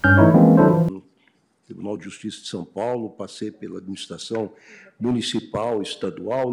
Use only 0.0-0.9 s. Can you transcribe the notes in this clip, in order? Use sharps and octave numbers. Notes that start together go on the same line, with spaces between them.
G2 C#4 F6 G6
E3 A3 D#4 E4 C#5
E3 F3 G#3 A#3 C4 C#4
D#3 F#3 D4 E4 A4 C5
E3 F3